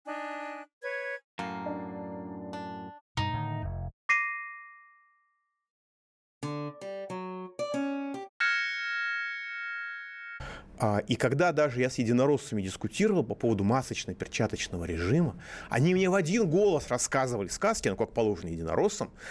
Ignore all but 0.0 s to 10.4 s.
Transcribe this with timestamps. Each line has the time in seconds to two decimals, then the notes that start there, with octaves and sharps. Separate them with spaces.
0.06 D4 D#4 G#5 F#6
0.82 B4 C#5 G#6
1.39 F#2 A2 A#3
1.66 D4
2.53 D4
3.17 G2 B2 D#4
3.33 A2 D3 D#3
3.62 F1 F2
4.09 D6 A#6 C7 D#7
6.43 D3
6.81 G3
7.10 F#3
7.59 D5
7.74 C#4
8.14 G4
8.40 F6 F#6 G#6 A#6 C#7 E7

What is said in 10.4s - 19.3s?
А, и когда даже я с единороссами дискутировал по поводу масочно-перчаточного режима, они мне в один голос рассказывали сказки, ну, как положено единороссам,